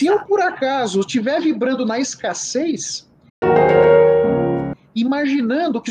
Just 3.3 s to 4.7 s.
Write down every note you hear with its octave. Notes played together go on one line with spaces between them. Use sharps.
D#2 D#3 F#3 F#4 A#4
G#4 C5
A#4 C#5
A#4 C#5
C#2 C#3 F3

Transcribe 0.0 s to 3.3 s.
Se eu, por acaso, estiver vibrando na escassez,